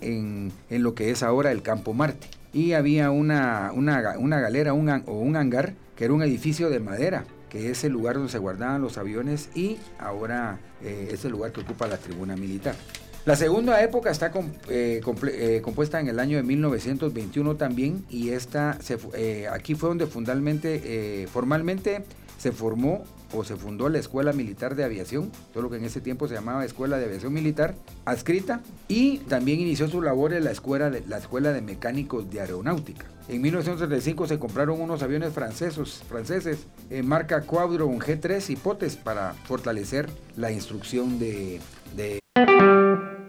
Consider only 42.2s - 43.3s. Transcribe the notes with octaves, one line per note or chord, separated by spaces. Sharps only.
B3
G4
G3